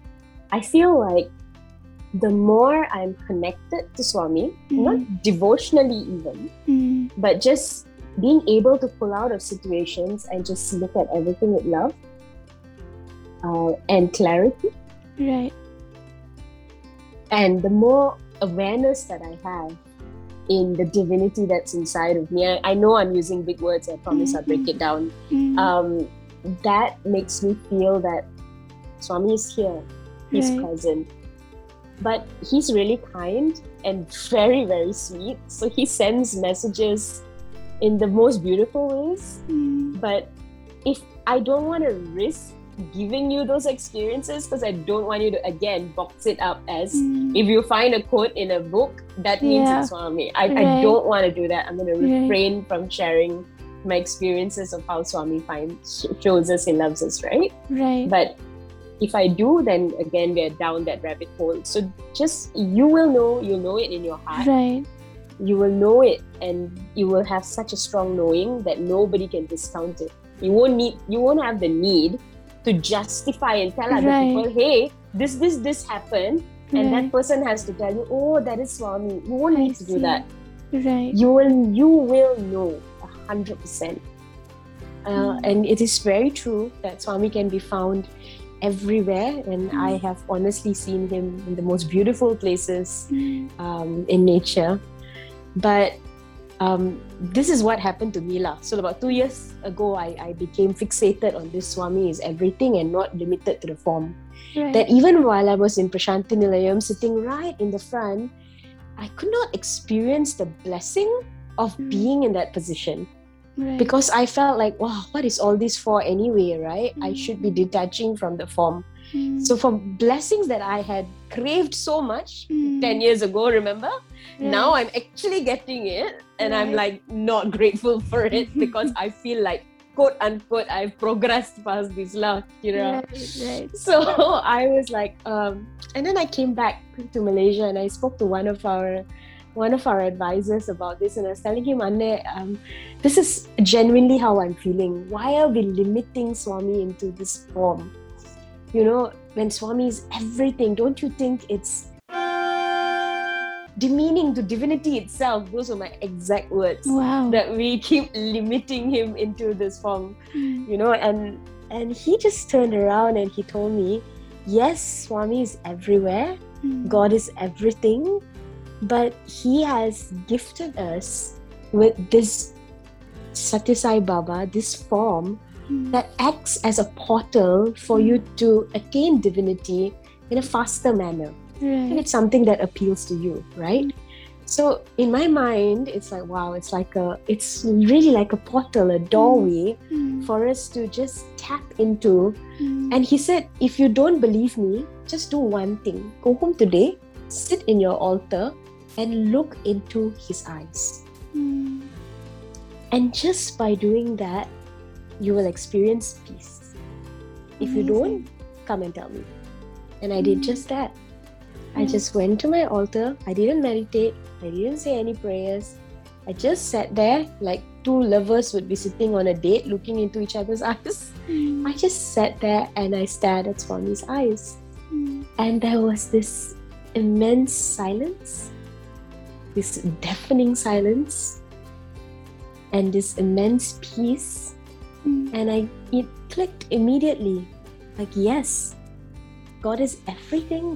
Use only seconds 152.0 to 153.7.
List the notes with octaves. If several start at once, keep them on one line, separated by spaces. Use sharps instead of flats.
F4 G5